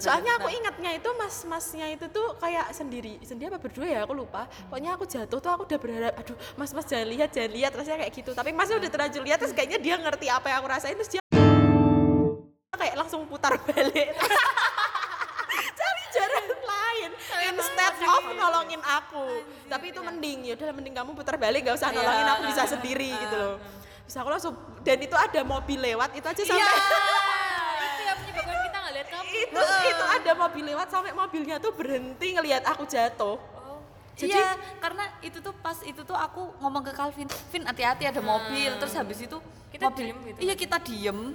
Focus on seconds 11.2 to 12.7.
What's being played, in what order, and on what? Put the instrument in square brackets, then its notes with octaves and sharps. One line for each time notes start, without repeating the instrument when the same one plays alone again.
[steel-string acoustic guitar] E2 G#2 D3 A4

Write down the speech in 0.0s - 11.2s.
Soalnya lanjut, aku ingatnya itu mas-masnya itu tuh kayak sendiri, sendiri apa berdua ya aku lupa. Pokoknya aku jatuh tuh aku udah berharap, aduh mas-mas jangan lihat, jangan lihat, rasanya kayak gitu. Tapi masnya udah terlanjur lihat, terus kayaknya dia ngerti apa yang aku rasain, terus dia